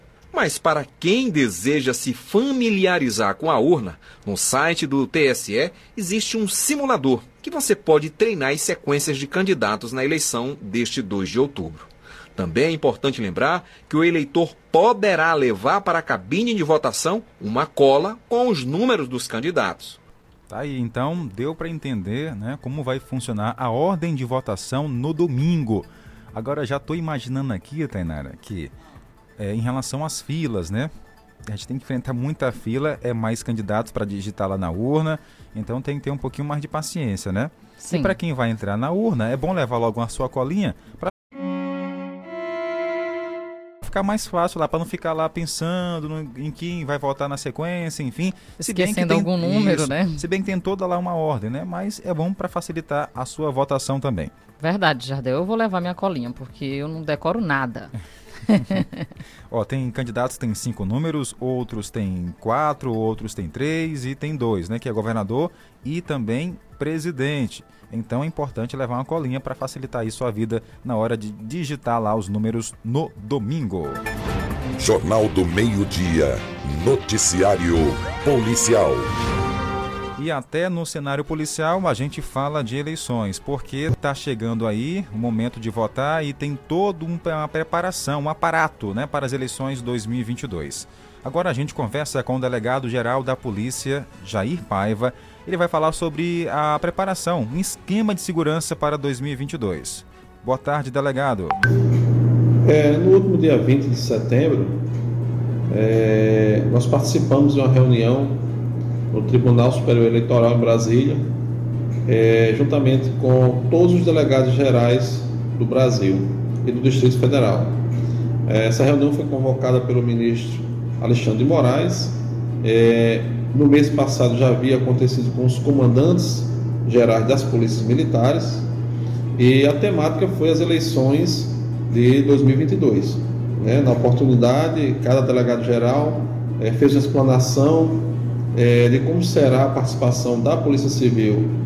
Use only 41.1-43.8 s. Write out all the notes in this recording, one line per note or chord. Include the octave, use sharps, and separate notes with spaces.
F#3 C#4
E4 F4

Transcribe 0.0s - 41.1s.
Mas para quem deseja se familiarizar com a urna, no site do TSE existe um simulador que você pode treinar as sequências de candidatos na eleição deste 2 de outubro. Também é importante lembrar que o eleitor poderá levar para a cabine de votação uma cola com os números dos candidatos. Tá aí, então deu para entender né, como vai funcionar a ordem de votação no domingo. Agora já estou imaginando aqui, Tainara, que é, em relação às filas, né? A gente tem que enfrentar muita fila, é mais candidatos para digitar lá na urna, então tem que ter um pouquinho mais de paciência, né? Sim. E para quem vai entrar na urna, é bom levar logo a sua colinha para